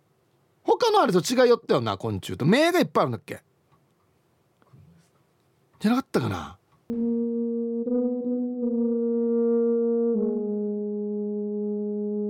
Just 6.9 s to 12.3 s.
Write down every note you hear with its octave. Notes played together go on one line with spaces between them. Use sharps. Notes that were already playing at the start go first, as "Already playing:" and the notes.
Already playing: A#3
B3
B3
A#3
G#3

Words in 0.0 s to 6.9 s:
他のあれと違いよったよな昆虫と。目がいっぱいあるんだっけ？じゃなかったかな？